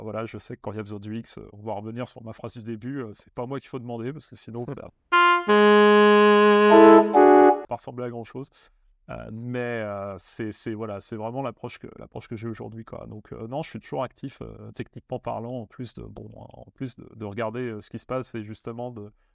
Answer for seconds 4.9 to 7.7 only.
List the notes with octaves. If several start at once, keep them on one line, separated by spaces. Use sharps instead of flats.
F4
G#3
E4 A4
D4 F#4 G#4